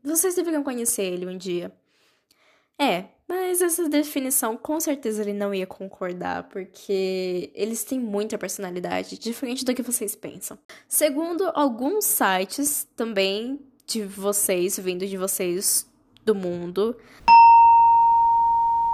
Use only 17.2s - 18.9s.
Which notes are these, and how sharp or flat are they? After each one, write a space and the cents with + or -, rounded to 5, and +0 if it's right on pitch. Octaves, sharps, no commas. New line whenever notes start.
A#5 -10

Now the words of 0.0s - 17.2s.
Vocês deveriam conhecer ele um dia. É, mas essa definição com certeza ele não ia concordar, porque eles têm muita personalidade, diferente do que vocês pensam. Segundo alguns sites também de vocês, vindo de vocês do mundo,